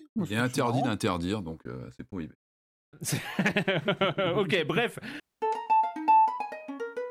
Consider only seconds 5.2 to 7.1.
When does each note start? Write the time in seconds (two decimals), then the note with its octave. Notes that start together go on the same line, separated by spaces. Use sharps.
5.42 A4
5.55 A#5
5.70 A5
5.83 F5
5.96 D#4
6.08 A5
6.28 B5
6.40 G#5
6.52 D#5
6.68 C#4
6.80 A#4
6.96 B4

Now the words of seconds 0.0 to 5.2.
Il est interdit d'interdire, donc euh, c'est prohibé. ok, bref,